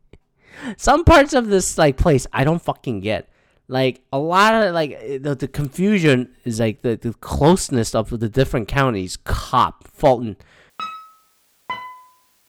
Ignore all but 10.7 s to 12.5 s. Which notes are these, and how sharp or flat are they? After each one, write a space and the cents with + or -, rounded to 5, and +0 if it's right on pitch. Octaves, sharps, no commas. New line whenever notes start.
E6 -40
B5 +30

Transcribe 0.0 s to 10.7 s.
Some parts of this like place I don't fucking get like a lot of like the, the confusion is like the, the closeness of the different counties Cobb fulton